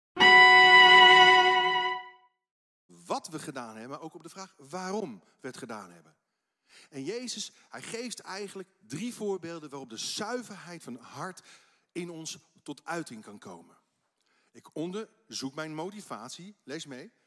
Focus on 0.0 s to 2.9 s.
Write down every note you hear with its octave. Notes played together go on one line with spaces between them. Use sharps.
F#4 B5